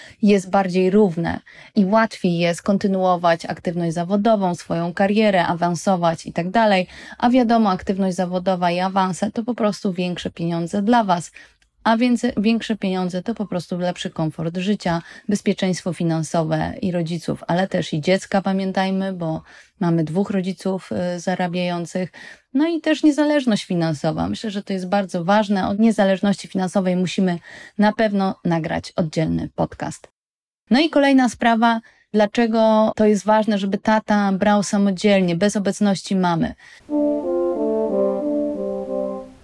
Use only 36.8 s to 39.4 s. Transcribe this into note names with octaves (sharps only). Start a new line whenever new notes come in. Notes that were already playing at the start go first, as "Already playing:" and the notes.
A3 D4
C4 F4
A3 D4
G3 C4
A3 D4
G3 C4
G3 C4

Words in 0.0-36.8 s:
jest bardziej równe i łatwiej jest kontynuować aktywność zawodową, swoją karierę, awansować i tak dalej. A wiadomo, aktywność zawodowa i awanse to po prostu większe pieniądze dla Was, a więc większe pieniądze to po prostu lepszy komfort życia, bezpieczeństwo finansowe i rodziców, ale też i dziecka, pamiętajmy, bo mamy dwóch rodziców y, zarabiających, no i też niezależność finansowa. Myślę, że to jest bardzo ważne. O niezależności finansowej musimy na pewno nagrać oddzielny podcast. No i kolejna sprawa, dlaczego to jest ważne, żeby tata brał samodzielnie, bez obecności mamy.